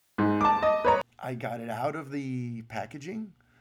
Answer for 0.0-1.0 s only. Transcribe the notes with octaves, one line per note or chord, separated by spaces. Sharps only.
G#2
A5 D6
D#5
B4 C#5 A#5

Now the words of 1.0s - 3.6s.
I got it out of the packaging.